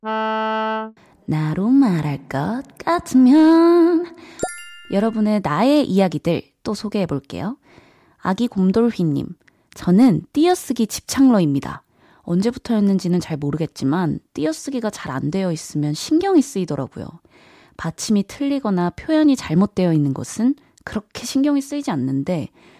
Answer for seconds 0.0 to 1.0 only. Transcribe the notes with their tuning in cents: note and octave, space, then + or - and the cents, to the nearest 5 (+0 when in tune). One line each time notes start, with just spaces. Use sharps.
A3 -5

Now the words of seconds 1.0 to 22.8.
나로 말할 것 같으면 여러분의 나의 이야기들 또 소개해 볼게요. 아기 곰돌휘님, 저는 띄어쓰기 집착러입니다. 언제부터였는지는 잘 모르겠지만 띄어쓰기가 잘 안 되어 있으면 신경이 쓰이더라고요. 받침이 틀리거나 표현이 잘못되어 있는 것은 그렇게 신경이 쓰이지 않는데